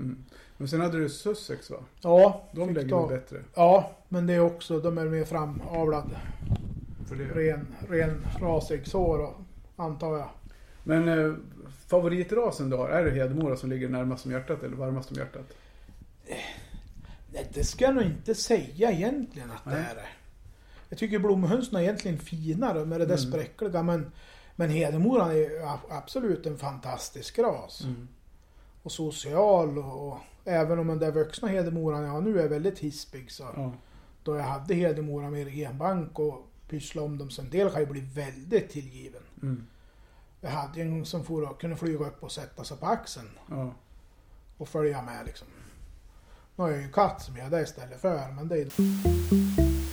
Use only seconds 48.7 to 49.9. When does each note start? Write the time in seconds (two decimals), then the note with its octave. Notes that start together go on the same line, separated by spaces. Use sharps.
48.79 G3
49.05 E2 F4
49.31 G3
49.58 C#2 E4